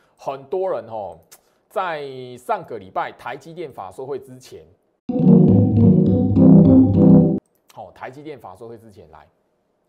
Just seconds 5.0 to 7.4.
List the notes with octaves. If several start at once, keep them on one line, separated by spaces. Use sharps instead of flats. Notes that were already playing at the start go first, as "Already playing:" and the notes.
B3
D#3 F#3
A#3
G#2 B3
D#3 F#3 A#3
G2 B3
E3 G3 C4
G2 C4
E3 G3 B3
C4
B3